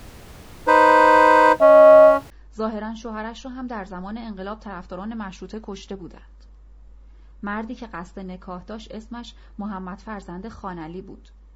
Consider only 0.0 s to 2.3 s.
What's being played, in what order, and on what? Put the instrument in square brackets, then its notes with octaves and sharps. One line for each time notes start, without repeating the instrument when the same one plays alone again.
[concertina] D#4 B4 C5
[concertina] C#4 [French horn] D#5